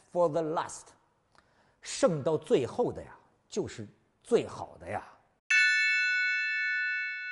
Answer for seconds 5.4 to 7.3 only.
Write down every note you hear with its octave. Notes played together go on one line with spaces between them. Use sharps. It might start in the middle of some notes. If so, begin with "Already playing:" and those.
F#6 A6 C#7 E7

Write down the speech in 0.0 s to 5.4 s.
for the last，剩到最后的呀，就是最好的呀。